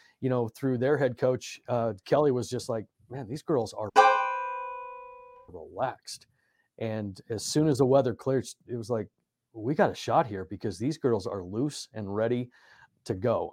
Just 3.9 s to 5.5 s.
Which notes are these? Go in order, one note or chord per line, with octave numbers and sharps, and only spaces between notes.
B4 C5 G5 D6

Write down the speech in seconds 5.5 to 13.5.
relaxed. And as soon as the weather cleared, it was like, we got a shot here because these girls are loose and ready to go.